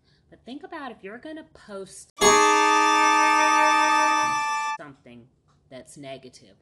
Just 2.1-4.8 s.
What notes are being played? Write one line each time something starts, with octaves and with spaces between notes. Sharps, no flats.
D#4 G#4 G#5 A5 C#6 D6